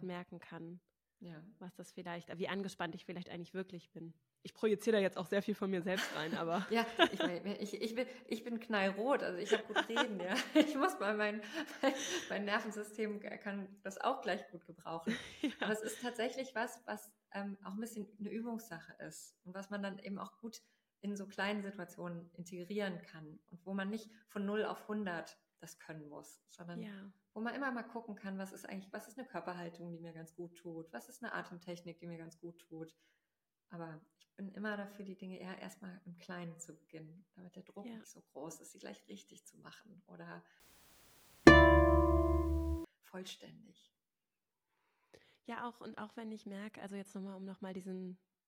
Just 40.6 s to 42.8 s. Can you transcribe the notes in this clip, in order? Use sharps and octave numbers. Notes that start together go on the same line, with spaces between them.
D2 E4 F4 D5